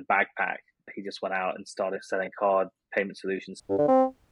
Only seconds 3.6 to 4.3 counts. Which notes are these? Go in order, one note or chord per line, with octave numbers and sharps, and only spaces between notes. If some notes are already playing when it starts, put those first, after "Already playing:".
G2
D3
C4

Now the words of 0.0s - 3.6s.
a backpack, he just went out and started selling card payment solutions